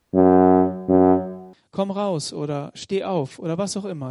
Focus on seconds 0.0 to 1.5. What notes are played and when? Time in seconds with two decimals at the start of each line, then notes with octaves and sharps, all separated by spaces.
0.14 F#2
0.89 F#2